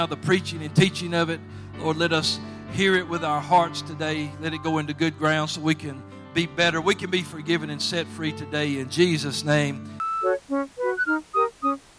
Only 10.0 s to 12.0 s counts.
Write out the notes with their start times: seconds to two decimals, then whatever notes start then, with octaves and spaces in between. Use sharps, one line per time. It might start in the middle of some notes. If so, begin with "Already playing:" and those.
Already playing: E6
10.21 F#4 A4 C#5
10.49 C#4
10.77 F#4 B4
10.98 F#6
11.06 D#4 F6
11.34 G4 A#4 D#6
11.62 C#4 D#6